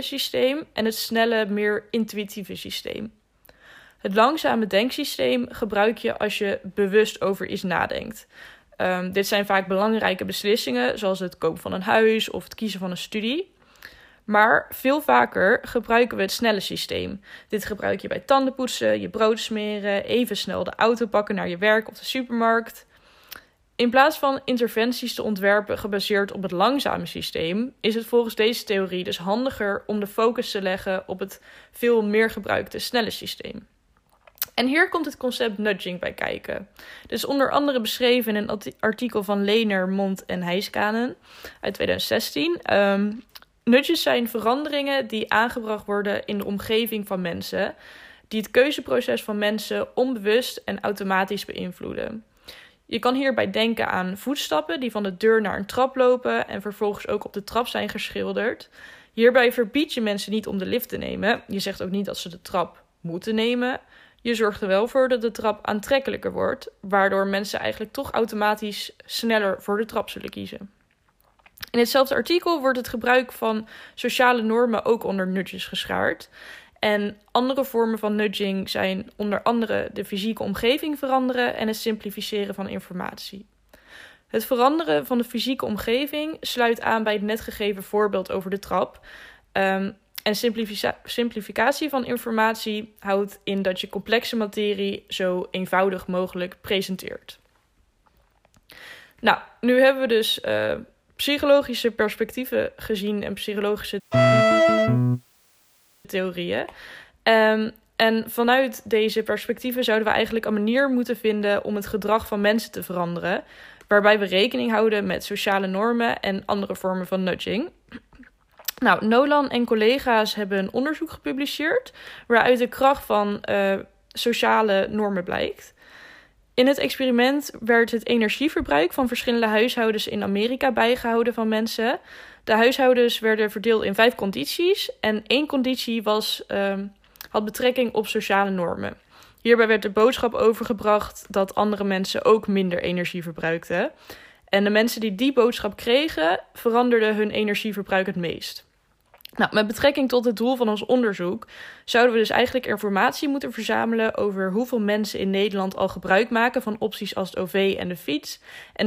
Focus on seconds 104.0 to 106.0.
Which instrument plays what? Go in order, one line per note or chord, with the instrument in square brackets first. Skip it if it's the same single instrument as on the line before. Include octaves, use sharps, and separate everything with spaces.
[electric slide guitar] B2 [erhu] E5
[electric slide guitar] A3
E4
A3
B2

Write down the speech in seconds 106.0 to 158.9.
theorieën. Um, en vanuit deze perspectieven zouden we eigenlijk een manier moeten vinden om het gedrag van mensen te veranderen, waarbij we rekening houden met sociale normen en andere vormen van nudging. Nou, Nolan en collega's hebben een onderzoek gepubliceerd waaruit de kracht van uh, sociale normen blijkt. In het experiment werd het energieverbruik van verschillende huishoudens in Amerika bijgehouden van mensen. De huishoudens werden verdeeld in vijf condities en één conditie was uh, had betrekking op sociale normen. Hierbij werd de boodschap overgebracht dat andere mensen ook minder energie verbruikten. En de mensen die die boodschap kregen, veranderden hun energieverbruik het meest. Nou, met betrekking tot het doel van ons onderzoek zouden we dus eigenlijk informatie moeten verzamelen over hoeveel mensen in Nederland al gebruik maken van opties als het OV en de fiets en